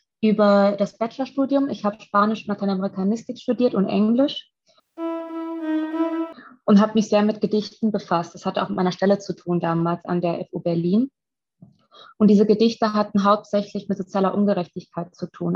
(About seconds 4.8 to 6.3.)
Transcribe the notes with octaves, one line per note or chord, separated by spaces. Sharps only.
E4
E4
D#4
E4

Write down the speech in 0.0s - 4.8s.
über das Bachelorstudium. Ich habe Spanisch und Lateinamerikanistik studiert und Englisch